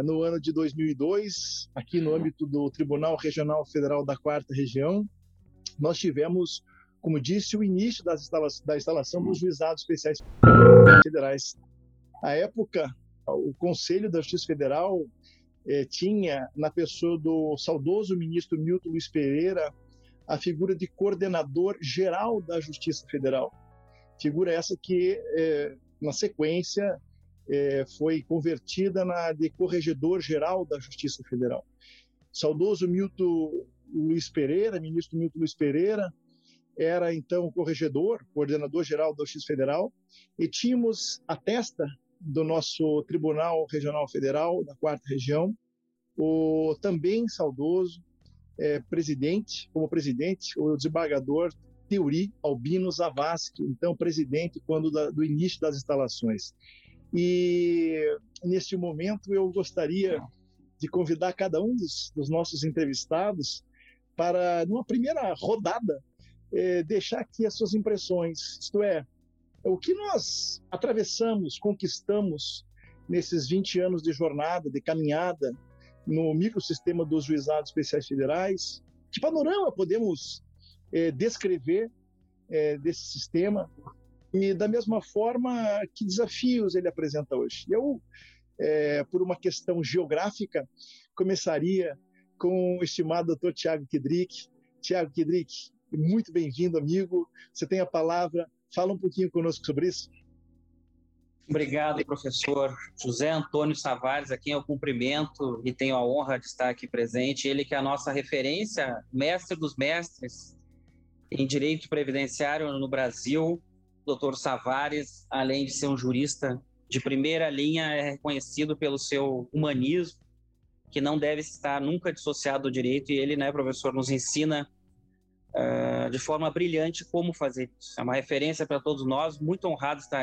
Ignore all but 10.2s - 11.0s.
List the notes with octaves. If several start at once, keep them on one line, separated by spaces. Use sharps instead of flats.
A#2 F3 E6 F6
G4 A#4 B4
G2 D3 G#3 F6 F#6 G#6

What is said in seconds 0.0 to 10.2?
no ano de 2002, aqui no âmbito do Tribunal Regional Federal da Quarta Região, nós tivemos, como disse, o início instala da instalação dos juizados especiais